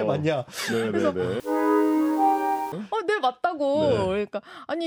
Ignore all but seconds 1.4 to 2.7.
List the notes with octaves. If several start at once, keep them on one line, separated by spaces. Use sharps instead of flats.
D#4 G#4 B4
C#4
G4 G5 A#5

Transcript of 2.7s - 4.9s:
어, 네 맞다고. 네. 그러니까 아니